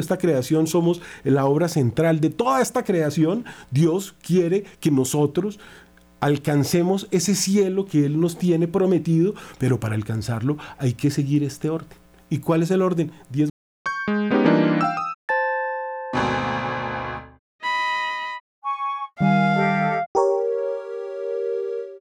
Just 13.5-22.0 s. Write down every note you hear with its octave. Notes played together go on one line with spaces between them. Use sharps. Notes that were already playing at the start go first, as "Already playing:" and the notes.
C#6 G6
G#3
G#3 B3 C#4 D#4 G4
E3 G3 A#3 D4 D#4 F4
F5 G5 E6
D#6
C5 A5 A6
G#1 D2 B2
D#5 B5
G#5 C#6
D#3 G3 F5 G#5
G4 A4 D#5
G4 A#4 C#5